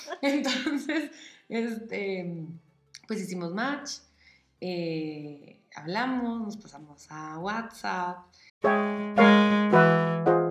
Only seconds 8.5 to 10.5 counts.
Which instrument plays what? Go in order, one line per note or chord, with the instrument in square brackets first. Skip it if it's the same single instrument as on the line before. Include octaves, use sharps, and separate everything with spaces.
[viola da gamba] G#3 [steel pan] G#4 C#5 E5 G5
[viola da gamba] G#3 [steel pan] A#4 C#5 F5
[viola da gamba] E3 [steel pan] F#4 B4 E5
[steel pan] F4 G#4 C5 D#5 F#5